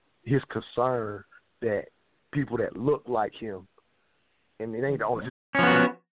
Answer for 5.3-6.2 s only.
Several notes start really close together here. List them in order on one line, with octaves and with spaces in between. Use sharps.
C#4 F3 B3 F#4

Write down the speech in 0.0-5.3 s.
his concern that people that look like him, and it ain't the only mm-hmm.